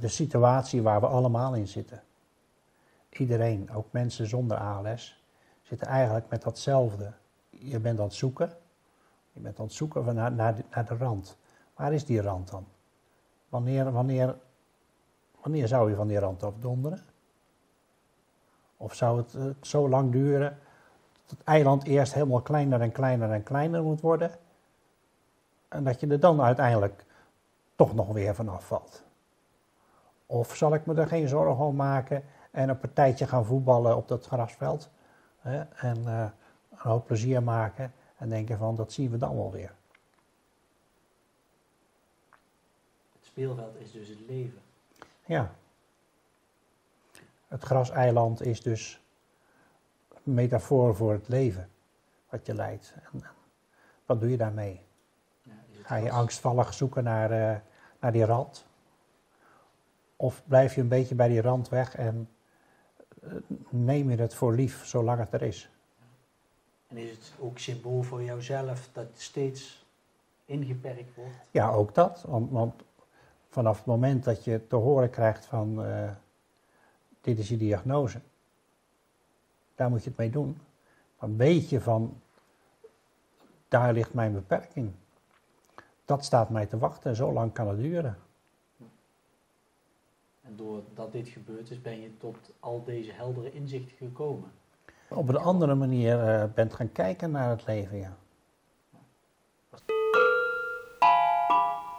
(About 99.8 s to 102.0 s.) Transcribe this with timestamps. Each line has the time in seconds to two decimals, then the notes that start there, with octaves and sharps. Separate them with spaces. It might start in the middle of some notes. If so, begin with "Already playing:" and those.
99.89 A4
100.14 A#4 B4 D6 F6
101.02 F5 G#5 A5 B5
101.50 G#4 B5 D6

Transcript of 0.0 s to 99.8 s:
de situatie waar we allemaal in zitten. Iedereen, ook mensen zonder ALS, zitten eigenlijk met datzelfde. Je bent aan het zoeken. Je bent aan het zoeken naar, naar, de, rand. Waar is die rand dan? Wanneer, wanneer, wanneer zou je van die rand afdonderen? Of zou het eh, zo lang duren het eiland eerst helemaal kleiner en kleiner en kleiner moet worden. En dat je er dan uiteindelijk toch nog weer vanaf valt. Of zal ik me er geen zorgen om maken en een partijtje gaan voetballen op dat grasveld. Hè, en uh, een hoop plezier maken en denken van dat zien we dan wel weer. Het speelveld is dus het leven. Ja. Het graseiland is dus een metafoor voor het leven wat je leidt. En wat doe je daarmee? Ga je angstvallig zoeken naar, uh, naar die rand? Of blijf je een beetje bij die rand weg en uh, neem je het voor lief zolang het er is? En is het ook symbool voor jouzelf dat steeds ingeperkt wordt? Ja, ook dat. Want, want vanaf het moment dat je te horen krijgt van uh, dit is je diagnose, daar moet je het mee doen. Dan weet je van daar ligt mijn beperking. Dat staat mij te wachten en zo lang kan het duren. En doordat dit gebeurd is, ben je tot al deze heldere inzichten gekomen. Op een andere manier uh, bent gaan kijken naar het leven, ja. Wat